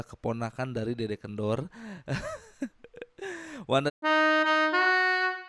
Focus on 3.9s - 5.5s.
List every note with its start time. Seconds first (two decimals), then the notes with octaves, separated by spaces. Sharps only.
4.04 D#4
4.44 D#4
4.73 F#4